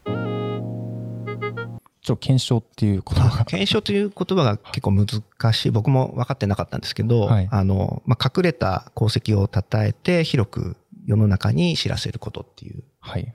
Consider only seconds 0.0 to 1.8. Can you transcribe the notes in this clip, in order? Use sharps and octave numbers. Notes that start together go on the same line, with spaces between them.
A#2 F#3 C4 D#4 G#4
A#4
G#4
G#4
G#4
A#4